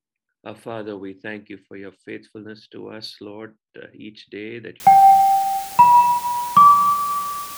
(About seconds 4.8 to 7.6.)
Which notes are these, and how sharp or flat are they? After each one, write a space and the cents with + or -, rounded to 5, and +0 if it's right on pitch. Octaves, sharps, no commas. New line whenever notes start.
G5 -5
B5 -35
D6 -25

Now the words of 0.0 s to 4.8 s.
Our Father, we thank you for your faithfulness to us, Lord, uh, each day that